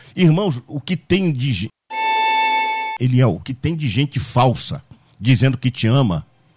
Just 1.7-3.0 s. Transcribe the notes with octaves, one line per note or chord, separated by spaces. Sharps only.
A5 C#7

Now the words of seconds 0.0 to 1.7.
Irmãos, o que tem de.